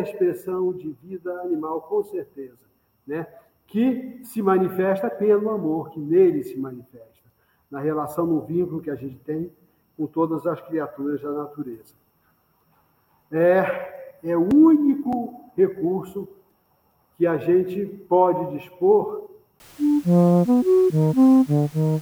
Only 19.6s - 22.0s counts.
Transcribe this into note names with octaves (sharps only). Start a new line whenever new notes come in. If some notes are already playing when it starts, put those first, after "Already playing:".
D4
F3
B3
F#4
D#3
C4
D3
D#3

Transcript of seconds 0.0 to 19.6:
expressão de vida animal, com certeza, né? que se manifesta pelo amor, que nele se manifesta, na relação, no vínculo que a gente tem com todas as criaturas da natureza. É, é o único recurso que a gente pode dispor